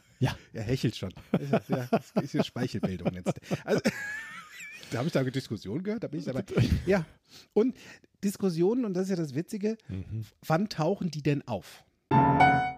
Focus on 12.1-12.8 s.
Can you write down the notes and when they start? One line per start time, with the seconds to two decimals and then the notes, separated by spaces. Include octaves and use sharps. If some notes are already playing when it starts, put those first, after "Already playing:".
12.11 F1 D#2 C#3 A5
12.40 F#5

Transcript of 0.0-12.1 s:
ja. Er hechelt schon. Ja, das ist ja Speichelbildung jetzt. Also, da habe ich da eine Diskussion gehört, da bin ich dabei. Ja, und Diskussionen, und das ist ja das Witzige, wann tauchen die denn auf?